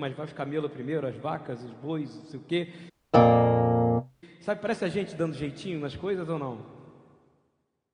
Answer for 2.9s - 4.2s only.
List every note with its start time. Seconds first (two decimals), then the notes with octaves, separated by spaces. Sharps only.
3.14 F2 A#2 A#3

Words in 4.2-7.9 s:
Sabe, parece a gente dando jeitinho nas coisas ou não?